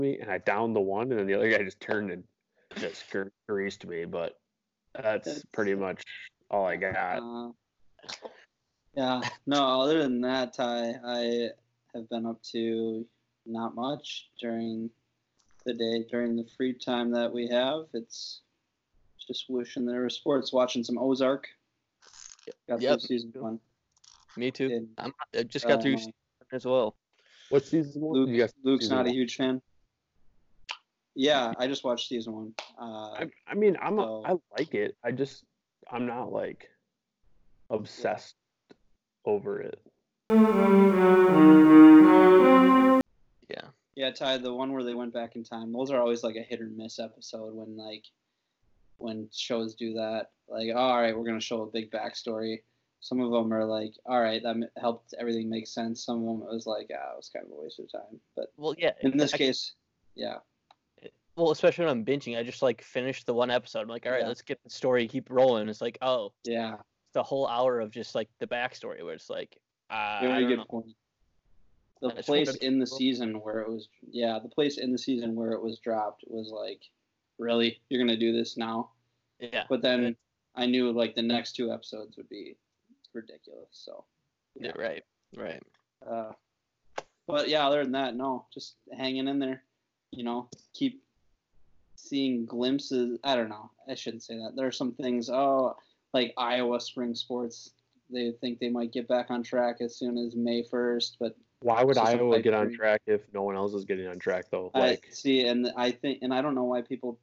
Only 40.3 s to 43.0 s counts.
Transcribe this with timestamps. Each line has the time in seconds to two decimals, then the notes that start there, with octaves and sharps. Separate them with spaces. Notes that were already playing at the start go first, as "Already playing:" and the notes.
Already playing: A3
40.57 G3
40.94 F#3
41.32 D#3
41.68 D#3
42.05 F#3
42.43 C4